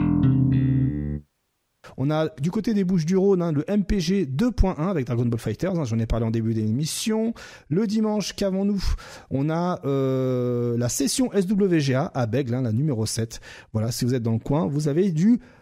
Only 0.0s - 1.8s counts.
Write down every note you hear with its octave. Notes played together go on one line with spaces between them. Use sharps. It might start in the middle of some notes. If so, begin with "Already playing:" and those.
Already playing: E1 D4
C3
D2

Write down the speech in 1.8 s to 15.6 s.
On a du côté des Bouches du Rhône hein, le MPG 2.1 avec Dragon Ball Fighters. Hein, J'en ai parlé en début d'émission. Le dimanche, qu'avons-nous? On a euh, la session SWGA à Bègle, hein, la numéro 7. Voilà, si vous êtes dans le coin, vous avez du